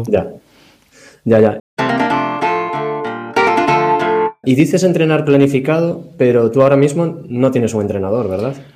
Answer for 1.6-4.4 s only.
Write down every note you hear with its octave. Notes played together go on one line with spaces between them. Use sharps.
C3 E3 G3 A3 C4
A#3
A#3 D4
C3 F3 A3 D4 F4
A2 F3 A3 F4 A4
D3 A3
A#2 G3
A#2 G3 G4 A#4
F4 A4
D4 F4
D3 F3 A3 F4 A4
A2 F3 A3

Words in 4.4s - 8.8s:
Y dices entrenar planificado, pero tú ahora mismo no tienes un entrenador, ¿verdad?